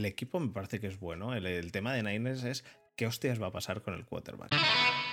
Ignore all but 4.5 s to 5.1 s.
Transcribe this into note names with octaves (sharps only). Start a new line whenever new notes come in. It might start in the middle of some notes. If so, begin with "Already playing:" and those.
D3
E4
D#4
A3
B3